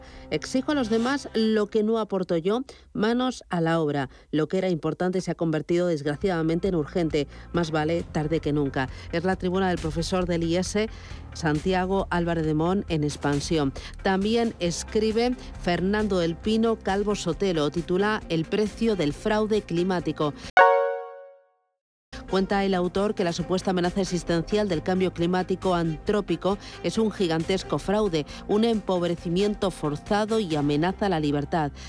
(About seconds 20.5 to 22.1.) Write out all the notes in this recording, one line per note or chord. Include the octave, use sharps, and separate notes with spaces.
A#4 C#5 F#5